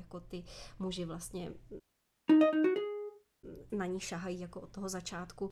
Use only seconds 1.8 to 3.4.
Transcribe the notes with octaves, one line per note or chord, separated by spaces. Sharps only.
D#4
D#5
D#4
F#4
G#4